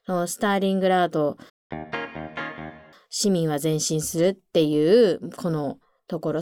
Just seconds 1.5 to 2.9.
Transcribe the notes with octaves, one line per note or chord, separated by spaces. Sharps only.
D#2
D#3 A#3 C#4 F4
D#2
D#3 A#3 C#4 F4
D#2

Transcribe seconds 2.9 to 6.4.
市民は前進するっていう、このところ。